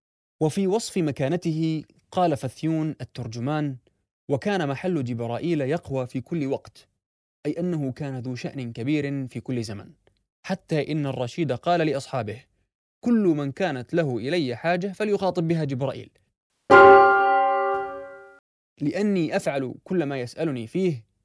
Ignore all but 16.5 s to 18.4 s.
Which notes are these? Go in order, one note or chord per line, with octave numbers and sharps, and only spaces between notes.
C#4 G4 C6 F6